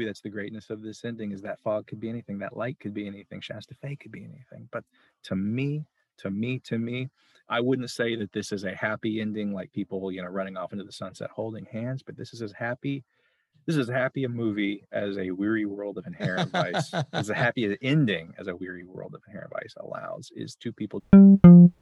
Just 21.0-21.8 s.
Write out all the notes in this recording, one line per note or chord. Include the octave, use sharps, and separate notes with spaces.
G3
F3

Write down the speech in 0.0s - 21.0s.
That's the greatness of this ending. Is that fog could be anything. That light could be anything. Shasta Fay could be anything. But to me, to me, to me, I wouldn't say that this is a happy ending like people, you know, running off into the sunset holding hands. But this is as happy. This is as happy a movie as a weary world of inherent vice. as a happy ending as a weary world of inherent vice allows is two people